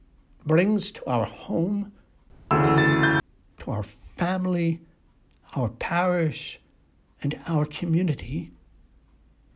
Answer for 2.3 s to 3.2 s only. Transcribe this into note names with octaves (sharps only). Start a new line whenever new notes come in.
D2 C#3 E3 E6
A6
G6